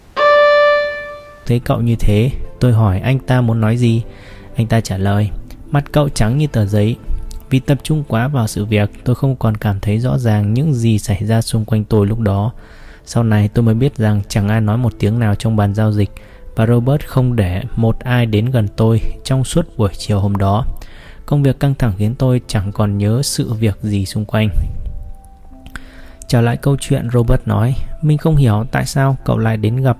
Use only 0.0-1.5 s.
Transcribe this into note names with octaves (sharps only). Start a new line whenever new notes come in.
D5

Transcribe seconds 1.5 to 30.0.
thấy cậu như thế. Tôi hỏi, anh ta muốn nói gì? Anh ta trả lời, Mặt cậu trắng như tờ giấy. Vì tập trung quá vào sự việc, Tôi không còn cảm thấy rõ ràng những gì xảy ra xung quanh tôi lúc đó. Sau này tôi mới biết rằng chẳng ai nói một tiếng nào trong bàn giao dịch và Robert không để một ai đến gần tôi trong suốt buổi chiều hôm đó. Công việc căng thẳng khiến tôi chẳng còn nhớ sự việc gì xung quanh. Trở lại câu chuyện Robert nói, mình không hiểu tại sao cậu lại đến gặp